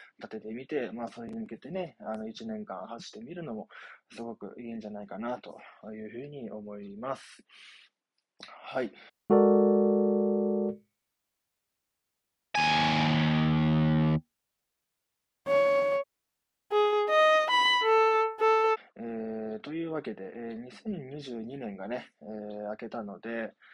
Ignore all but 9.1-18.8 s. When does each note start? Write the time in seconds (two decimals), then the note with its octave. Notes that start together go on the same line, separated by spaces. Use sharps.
9.30 G#3 F#4 A4 A#4 D5
12.55 D#2 G#5
15.48 C#5
16.72 G#4
17.09 D#5
17.50 B5
17.83 A4
18.39 A4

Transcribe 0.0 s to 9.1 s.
立ててみて、まあ、それに向けてね、あの、一年間走ってみるのも、すごくいいんじゃないかな、というふうに思います。はい。